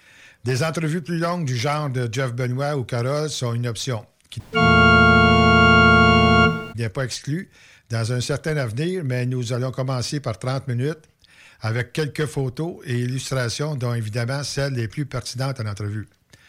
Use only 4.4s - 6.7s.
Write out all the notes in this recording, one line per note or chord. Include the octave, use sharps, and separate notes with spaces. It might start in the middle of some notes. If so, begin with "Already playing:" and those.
E2 A#2 A3 F5 C#6 F6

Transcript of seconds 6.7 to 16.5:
n'est pas exclue dans un certain avenir, mais nous allons commencer par 30 minutes avec quelques photos et illustrations, dont évidemment celles les plus pertinentes à l'entrevue.